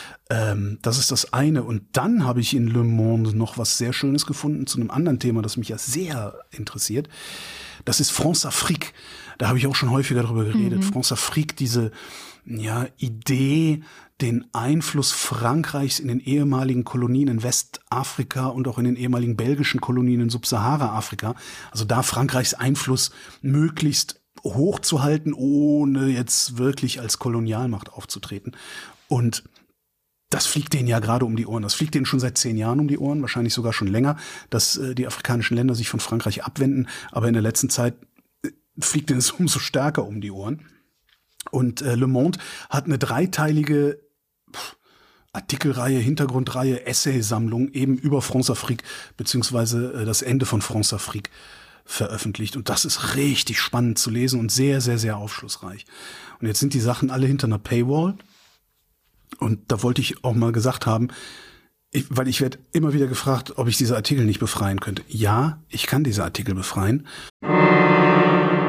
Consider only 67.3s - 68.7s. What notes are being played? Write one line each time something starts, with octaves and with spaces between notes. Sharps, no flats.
D3 D#3 F3 F#3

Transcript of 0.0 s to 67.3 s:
Ähm, das ist das eine. Und dann habe ich in Le Monde noch was sehr Schönes gefunden zu einem anderen Thema, das mich ja sehr interessiert. Das ist France Afrique. Da habe ich auch schon häufiger darüber geredet. Mhm. France Afrique, diese ja, Idee, den Einfluss Frankreichs in den ehemaligen Kolonien in Westafrika und auch in den ehemaligen belgischen Kolonien in Subsahara-Afrika, also da Frankreichs Einfluss möglichst hochzuhalten, ohne jetzt wirklich als Kolonialmacht aufzutreten. Und das fliegt denen ja gerade um die Ohren. Das fliegt denen schon seit zehn Jahren um die Ohren, wahrscheinlich sogar schon länger, dass äh, die afrikanischen Länder sich von Frankreich abwenden. Aber in der letzten Zeit äh, fliegt denen es umso stärker um die Ohren. Und äh, Le Monde hat eine dreiteilige Artikelreihe, Hintergrundreihe, Essaysammlung eben über France Afrique beziehungsweise äh, das Ende von France Afrique veröffentlicht. Und das ist richtig spannend zu lesen und sehr, sehr, sehr aufschlussreich. Und jetzt sind die Sachen alle hinter einer Paywall. Und da wollte ich auch mal gesagt haben, ich, weil ich werde immer wieder gefragt, ob ich diese Artikel nicht befreien könnte. Ja, ich kann diese Artikel befreien,